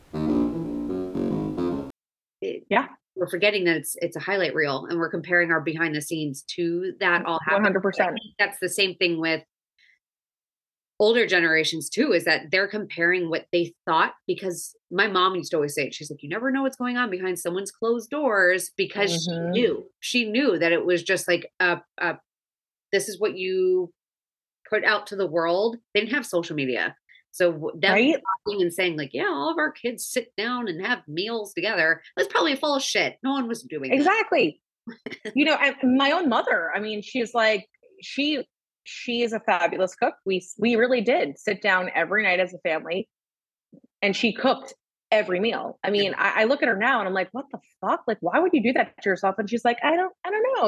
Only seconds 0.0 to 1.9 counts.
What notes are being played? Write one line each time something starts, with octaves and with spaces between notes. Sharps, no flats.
D#2
A#1
E3
A#1
F#2
F#1
G#1
F2
C#2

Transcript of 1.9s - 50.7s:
it, yeah. we're forgetting that it's it's a highlight reel and we're comparing our behind the scenes to that all 100% that's the same thing with older generations too is that they're comparing what they thought because my mom used to always say it she's like you never know what's going on behind someone's closed doors because mm-hmm. she knew she knew that it was just like a, a this is what you put out to the world. They didn't have social media so them right? talking and saying like, yeah, all of our kids sit down and have meals together. That's probably full of shit. No one was doing it. exactly. you know, I, my own mother. I mean, she's like she she is a fabulous cook. We we really did sit down every night as a family, and she cooked every meal. I mean, I, I look at her now and I'm like, what the fuck? Like, why would you do that to yourself? And she's like, I don't, I don't know.